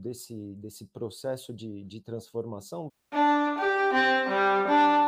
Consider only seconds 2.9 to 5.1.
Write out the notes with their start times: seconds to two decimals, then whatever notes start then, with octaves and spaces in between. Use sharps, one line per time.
3.13 D4
3.59 G4
3.93 C4
4.29 G3
4.68 D4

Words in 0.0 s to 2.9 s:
desse, desse processo de, de transformação,